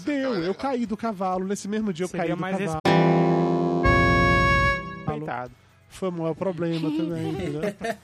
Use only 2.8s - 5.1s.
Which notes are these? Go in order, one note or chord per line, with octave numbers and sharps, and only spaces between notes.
F2 E3 G3
F1 A#1 C#5